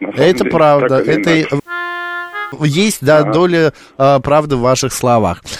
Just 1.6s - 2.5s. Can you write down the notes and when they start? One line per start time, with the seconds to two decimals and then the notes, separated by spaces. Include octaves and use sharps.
1.69 F4
2.34 G#4